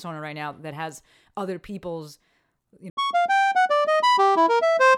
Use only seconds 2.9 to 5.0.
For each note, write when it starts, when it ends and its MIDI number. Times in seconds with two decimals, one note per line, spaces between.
2.98 3.10 85
3.14 3.25 77
3.29 3.51 79
3.55 3.65 78
3.70 3.84 74
3.87 3.99 75
4.03 4.16 83
4.18 4.35 67
4.37 4.46 64
4.49 4.59 70
4.62 4.76 76
4.80 4.93 72